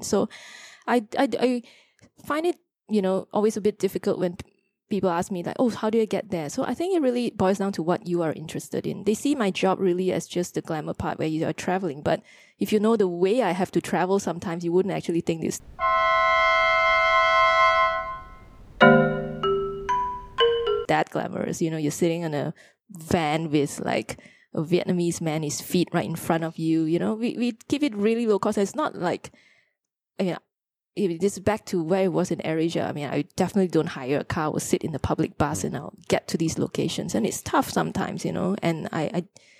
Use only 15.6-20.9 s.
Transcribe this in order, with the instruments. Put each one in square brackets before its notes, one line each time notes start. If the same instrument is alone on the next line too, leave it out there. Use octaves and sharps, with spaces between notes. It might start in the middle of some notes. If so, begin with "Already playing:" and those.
[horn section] E5 F#5 C6
[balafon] D#3 G#3 A#3 G4 C5 D5
G4
B5
A#4 C6
G#4